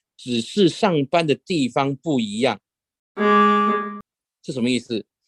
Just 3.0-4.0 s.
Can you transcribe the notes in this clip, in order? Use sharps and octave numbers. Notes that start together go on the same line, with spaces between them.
G#3 D6